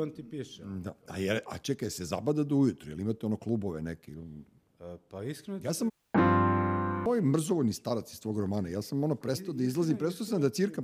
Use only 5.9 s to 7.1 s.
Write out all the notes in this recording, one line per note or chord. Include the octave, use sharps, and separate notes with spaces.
G2 F3 C4 F4